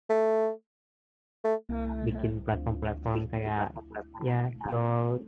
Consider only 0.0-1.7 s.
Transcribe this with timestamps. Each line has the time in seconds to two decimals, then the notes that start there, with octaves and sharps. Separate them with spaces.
0.10 A3
1.44 A3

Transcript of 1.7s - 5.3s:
bikin platform-platform kayak ya scroll